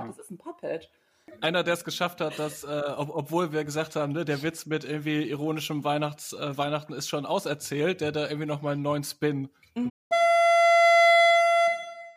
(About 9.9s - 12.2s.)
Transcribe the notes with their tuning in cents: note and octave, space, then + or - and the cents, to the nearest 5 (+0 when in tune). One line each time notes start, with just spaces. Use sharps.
F5 -45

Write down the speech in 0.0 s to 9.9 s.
Das ist ein Pop-Hit. Einer, der es geschafft hat, dass, äh, ob, obwohl wir gesagt haben, ne, der Witz mit irgendwie ironischem Weihnachts, äh, Weihnachten ist schon auserzählt, der da irgendwie noch mal einen neuen Spin mhm.